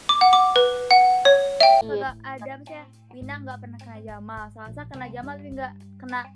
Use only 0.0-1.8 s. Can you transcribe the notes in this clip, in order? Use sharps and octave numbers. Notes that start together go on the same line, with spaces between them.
D6
F#5
D6
B4
F#5
C#5
E5 G5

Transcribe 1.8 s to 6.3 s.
kagak ada misalnya Wina nggak pernah kena Jamal Salsa kena Jamal tapi nggak kena